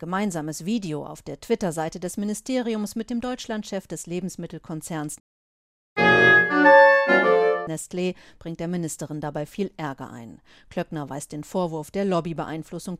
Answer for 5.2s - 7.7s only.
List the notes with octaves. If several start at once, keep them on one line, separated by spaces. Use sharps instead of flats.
C2 F#2 B2 F3 A#3 G#4
F#3 D4
C#5 A5
E3 F#3 G3 B3 C#4 F4
F3 A4 D5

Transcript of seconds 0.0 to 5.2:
gemeinsames Video auf der Twitter-Seite des Ministeriums mit dem Deutschlandchef des Lebensmittelkonzerns